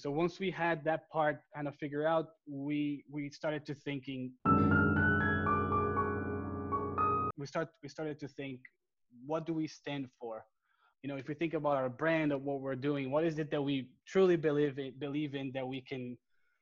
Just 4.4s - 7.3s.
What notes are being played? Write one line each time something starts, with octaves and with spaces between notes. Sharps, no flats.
G#1 F#2 D3 E6
F6
F#6
G#6
D6
D6
C#6
C#6
D#6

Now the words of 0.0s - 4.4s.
So once we had that part kind of figure out we we started to thinking